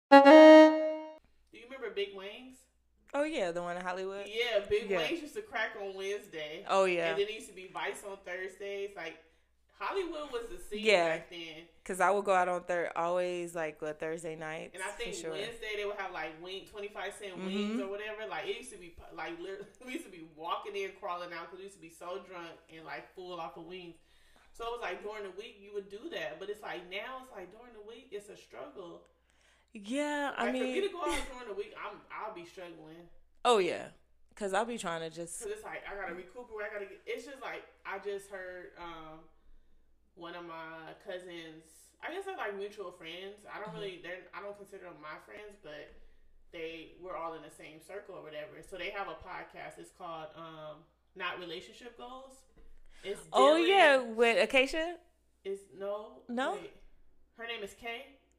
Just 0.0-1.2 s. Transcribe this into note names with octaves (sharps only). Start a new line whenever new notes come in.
C#4
C#4
D#4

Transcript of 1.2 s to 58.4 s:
Do you remember Big Wings? Oh yeah, the one in Hollywood. Yeah, Big Yeah. Wings used to crack on Wednesday. Oh yeah, And then it used to be Vice on Thursdays. Like Hollywood was the scene Yeah. back then. because I would go out on third always like what Thursday night. And I think sure. Wednesday they would have like wing twenty five cent Mhm. wings or whatever. Like it used to be like we used to be walking in, crawling out because we used to be so drunk and like full off of wings. So it was like during the week you would do that, but it's like now it's like during the week it's a struggle. Yeah, I Like for me to go out during the week, I'm I'll be struggling oh yeah, because I'll be trying to just because it's like I gotta recuperate. I gotta. Get, it's just like I just heard um one of my cousins. I guess they're like mutual friends. I don't really. They're. I don't consider them my friends, but they we're all in the same circle or whatever. So they have a podcast. It's called um Not Relationship Goals. It's Oh yeah, with Acacia, It's no No? wait. Her name is Kay.